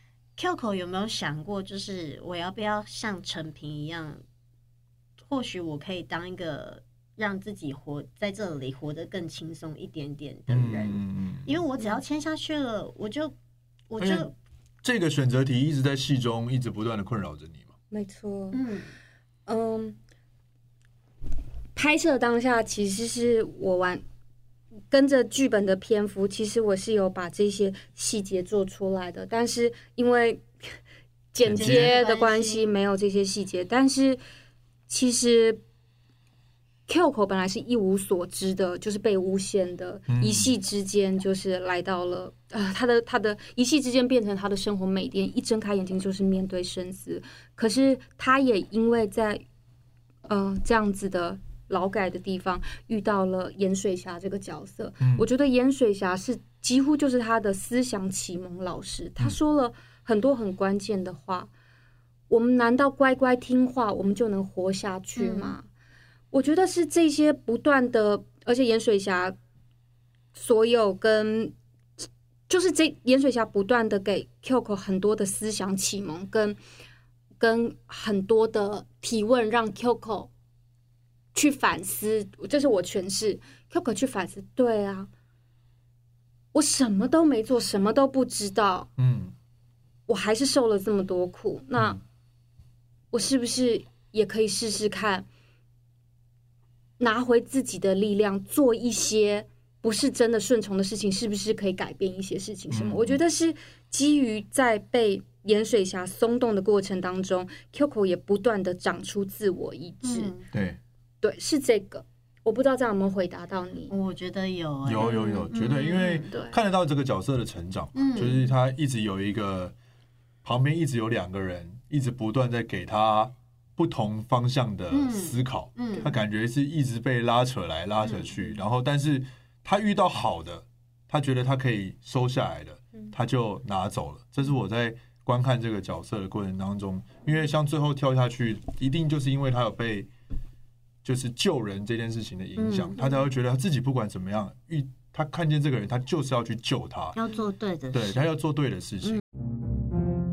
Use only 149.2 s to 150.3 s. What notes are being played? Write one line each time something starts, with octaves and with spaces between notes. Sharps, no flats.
C2 A#2
C2 A#2 E3
E2 C3 F3